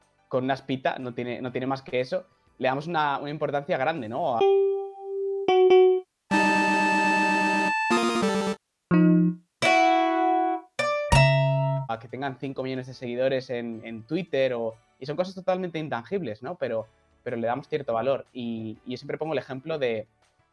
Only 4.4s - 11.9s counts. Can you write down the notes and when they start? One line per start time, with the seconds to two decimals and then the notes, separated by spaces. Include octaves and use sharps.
4.41 G4
5.48 F#4
5.70 F#4
6.31 G3 D#4 A5
7.91 A#3 F4 D#6
8.22 G3 A4
8.91 F3 D#4
9.62 E4 F#4
10.79 D5
11.12 C#3 E5 A#5